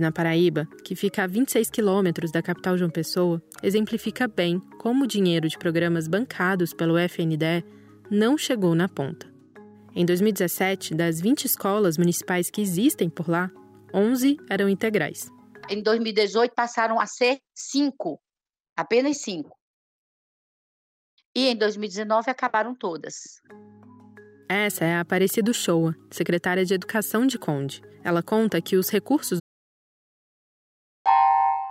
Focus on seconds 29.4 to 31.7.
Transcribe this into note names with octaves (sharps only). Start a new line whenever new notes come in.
G5 A5 A#5 C6